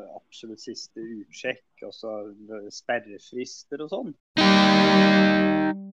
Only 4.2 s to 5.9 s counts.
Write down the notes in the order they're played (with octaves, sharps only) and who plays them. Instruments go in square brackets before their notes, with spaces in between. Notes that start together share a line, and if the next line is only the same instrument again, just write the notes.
[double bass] G3 [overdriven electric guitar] D#4 G4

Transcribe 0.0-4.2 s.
absolutt siste utsjekk, altså sperrefrister og sånn.